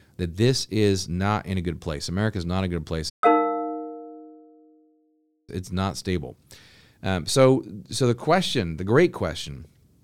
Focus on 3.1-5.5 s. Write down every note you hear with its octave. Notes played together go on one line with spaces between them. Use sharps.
D#4 A#4 F5 E6